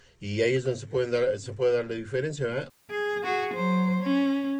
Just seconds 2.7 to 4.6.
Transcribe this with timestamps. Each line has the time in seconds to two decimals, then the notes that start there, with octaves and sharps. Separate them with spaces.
2.91 G#4
3.23 F#4 G#4
3.54 F#3 C5
4.02 C#4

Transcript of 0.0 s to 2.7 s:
y ahí es donde se pueden dar, se puede dar la diferencia.